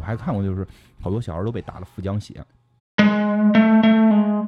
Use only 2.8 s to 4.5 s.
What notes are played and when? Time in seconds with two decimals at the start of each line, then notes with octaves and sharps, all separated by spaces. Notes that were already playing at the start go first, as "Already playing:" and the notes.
2.99 G#3
3.55 A3
3.83 A3
4.11 G#3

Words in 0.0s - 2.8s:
还看过就是好多小孩都被打了富江血，